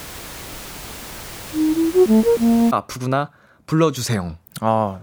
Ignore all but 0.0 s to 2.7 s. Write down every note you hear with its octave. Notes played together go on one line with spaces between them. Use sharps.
D#4
E4
F#4
A3
A#4
A#3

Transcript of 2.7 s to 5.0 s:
아프구나, 불러주세요. 아,